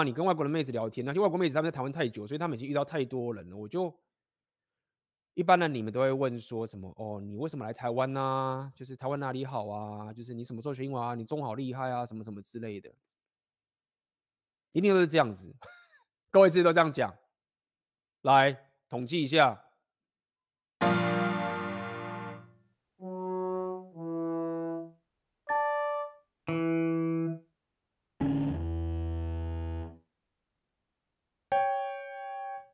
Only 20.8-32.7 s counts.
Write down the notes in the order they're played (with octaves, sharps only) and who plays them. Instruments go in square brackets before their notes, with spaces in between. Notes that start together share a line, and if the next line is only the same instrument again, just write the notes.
[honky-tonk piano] G2 A#2 F3 F4
[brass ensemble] F#3
E3
[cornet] D5 [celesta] A5 A6
[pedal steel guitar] E3
[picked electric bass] A1 D3 C#4
E2
[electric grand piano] C#5 G5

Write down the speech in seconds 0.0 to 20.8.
你跟外国的妹子聊天，那些外国妹子他们在台湾太久，所以他们已经遇到太多人了，我就。一般的你们都会问说什么？哦，你为什么来台湾呢、啊？就是台湾哪里好啊？就是你什么时候学英文啊？你中好厉害啊？什么什么之类的，一定都是这样子。各位自己都这样讲，来统计一下，